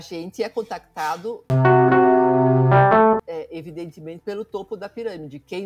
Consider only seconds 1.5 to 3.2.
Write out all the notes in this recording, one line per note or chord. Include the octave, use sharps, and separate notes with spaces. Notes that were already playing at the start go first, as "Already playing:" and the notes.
Already playing: C3
F#4
F#4
G3
A3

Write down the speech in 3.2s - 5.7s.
é, evidentemente, pelo topo da pirâmide. Quem